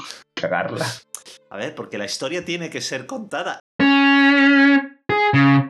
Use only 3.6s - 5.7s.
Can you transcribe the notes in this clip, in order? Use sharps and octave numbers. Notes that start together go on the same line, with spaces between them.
C#4
G#4
C#3